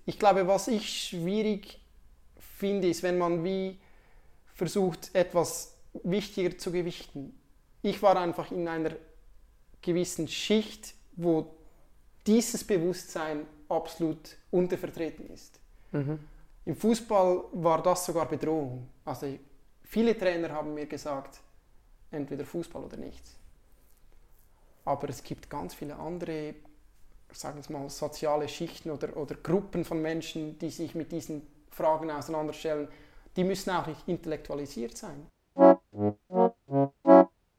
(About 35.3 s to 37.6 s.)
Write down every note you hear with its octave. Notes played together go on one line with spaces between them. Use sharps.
F#3 C#4 E4
G#2
F#3 A#3
C#3
F#3 C#4 E4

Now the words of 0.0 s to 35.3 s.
Ich glaube, was ich schwierig finde, ist, wenn man wie versucht, etwas wichtiger zu gewichten. Ich war einfach in einer gewissen Schicht, wo dieses Bewusstsein absolut untervertreten ist. Mhm. Im Fußball war das sogar Bedrohung. Also viele Trainer haben mir gesagt, entweder Fußball oder nichts. Aber es gibt ganz viele andere, sagen wir mal, soziale Schichten oder, oder Gruppen von Menschen, die sich mit diesen Fragen auseinanderstellen. Die müssen auch nicht intellektualisiert sein.